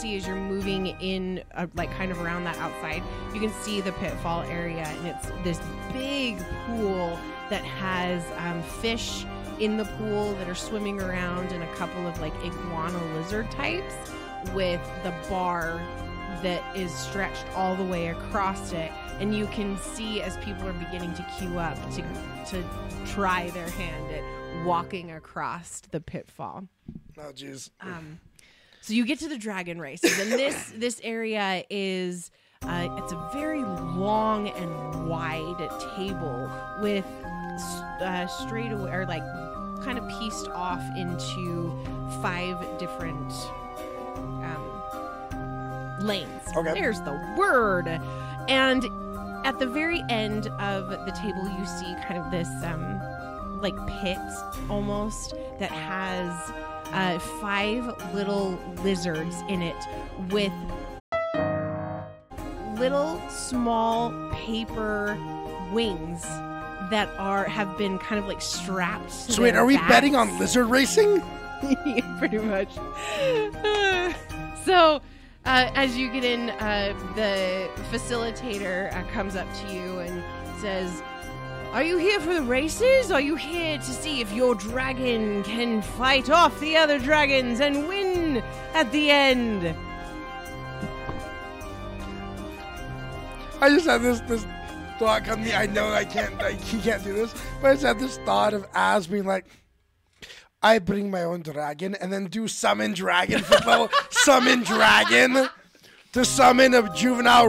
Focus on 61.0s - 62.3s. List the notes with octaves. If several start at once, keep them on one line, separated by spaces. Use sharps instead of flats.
E5
G#1 F#2 D#3 D#5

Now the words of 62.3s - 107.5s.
little small paper wings that are have been kind of like strapped. To So wait, are we backs. betting on lizard racing? Yeah, pretty much. so, uh, as you get in, uh, the facilitator uh, comes up to you and says, Are you here for the races? Are you here to see if your dragon can fight off the other dragons and win at the end? I just had this this thought come to me. I know I can't, I, he can't do this, but I just had this thought of Az being like, I bring my own dragon and then do summon dragon for level summon dragon to summon a juvenile